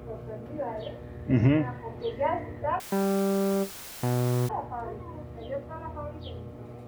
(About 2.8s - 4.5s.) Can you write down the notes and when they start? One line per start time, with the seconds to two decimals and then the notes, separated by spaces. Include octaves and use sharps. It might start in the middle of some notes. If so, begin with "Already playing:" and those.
2.92 G3
4.03 B2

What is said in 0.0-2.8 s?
sorprendida, ¿eh? Ujú. Porque ya está